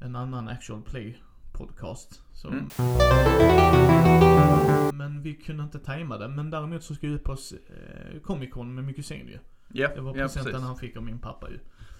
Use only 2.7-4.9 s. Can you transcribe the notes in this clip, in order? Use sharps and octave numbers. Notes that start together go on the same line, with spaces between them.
B2
B1
D5
C3 C5
E3 A4
E2 E4
F#4
E2 G4
C3 F#4
E3 E4
E2 F#4
E2 G4
D3
D2
D3